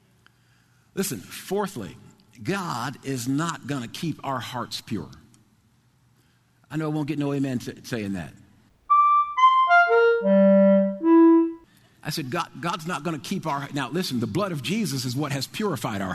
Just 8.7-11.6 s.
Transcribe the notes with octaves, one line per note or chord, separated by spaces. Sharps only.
D6
C6
F5
A#4
G3
E4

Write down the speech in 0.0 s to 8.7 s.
Listen, fourthly, God is not going to keep our hearts pure. I know I won't get no amen saying that.